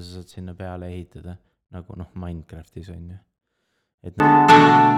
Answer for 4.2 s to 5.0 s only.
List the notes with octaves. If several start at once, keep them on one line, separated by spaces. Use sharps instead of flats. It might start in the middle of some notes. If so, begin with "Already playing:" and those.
Already playing: D3 G#3 B3 F#4 A4
B2 A3 D4 F#4 A4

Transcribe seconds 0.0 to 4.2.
sa saad sinna peale ehitada, nagu noh, Minecraftis on ju. et